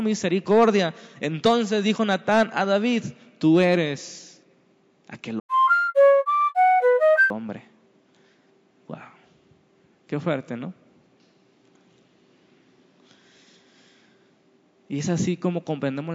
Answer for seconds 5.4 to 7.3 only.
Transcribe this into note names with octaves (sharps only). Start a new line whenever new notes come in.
C6
F6
C#5
D6
F#5
B4
D#5
G6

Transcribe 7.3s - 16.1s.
hombre. Wow. Qué fuerte, ¿no? Y es así como comprendemos